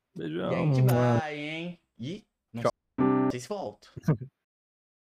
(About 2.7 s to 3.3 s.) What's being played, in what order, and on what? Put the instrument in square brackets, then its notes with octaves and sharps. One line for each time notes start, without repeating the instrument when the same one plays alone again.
[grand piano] C3 G3 D4 G4